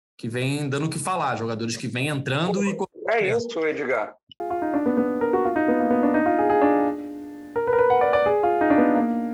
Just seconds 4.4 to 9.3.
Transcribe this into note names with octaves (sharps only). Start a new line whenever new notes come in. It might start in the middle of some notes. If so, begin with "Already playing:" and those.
Already playing: F4 G#4
F4
D#4
D4
B3
B3
A#4
F#4
F4
D#4
B3
A#3
B3
D4
D#4
F4
G#4
G#4
D4
A#4
B4
A#4
B4
F#5
D5
D5
G#4
F4
D#4
D4
B3
A#3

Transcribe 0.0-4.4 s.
que vem dando o que falar, jogadores que vêm entrando e. É isso, Edgar.